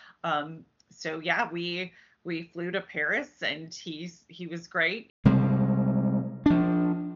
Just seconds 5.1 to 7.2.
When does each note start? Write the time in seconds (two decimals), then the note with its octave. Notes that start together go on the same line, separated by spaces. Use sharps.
5.25 C3 G3 G#3
6.46 F3 D4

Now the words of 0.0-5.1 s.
um, so yeah we we flew to Paris and he's he was great.